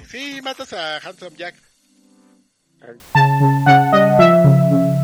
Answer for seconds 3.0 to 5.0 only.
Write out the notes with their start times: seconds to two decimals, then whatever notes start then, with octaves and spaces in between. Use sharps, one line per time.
3.15 C#3 A5
3.40 C#3
3.66 C#3 F#5
3.92 G3 D#5
4.19 F3 E5
4.44 C#3
4.71 C#3